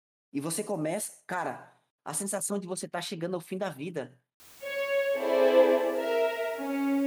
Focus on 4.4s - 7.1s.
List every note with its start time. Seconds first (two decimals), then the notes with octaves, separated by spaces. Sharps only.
4.63 C#5
5.16 C4 E4 G#4 A4 C5 D5
5.96 A#4 E5
6.57 C#4